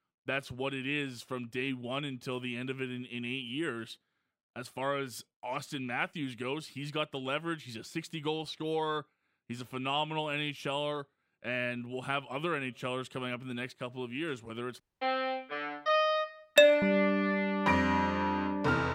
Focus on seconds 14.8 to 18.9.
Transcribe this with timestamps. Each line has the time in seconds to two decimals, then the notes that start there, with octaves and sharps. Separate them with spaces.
15.02 C4
15.50 D3
15.87 D#5
16.58 D4 D5 E7
16.82 G3
17.66 F2 A#6 D7
18.64 F1 E2 F6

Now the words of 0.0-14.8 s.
That's what it is from day 1 until the end of it in, in 8 years. As far as Auston Matthews goes, he's got the leverage. He's a 60 goal scorer. He's a phenomenal NHLer, and we'll have other NHLers coming up in the next couple of years, whether it's